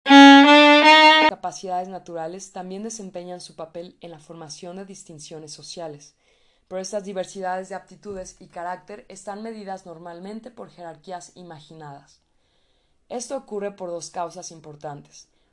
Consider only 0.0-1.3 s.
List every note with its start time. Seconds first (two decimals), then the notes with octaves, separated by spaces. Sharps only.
0.08 C#4
0.47 D4
0.85 D#4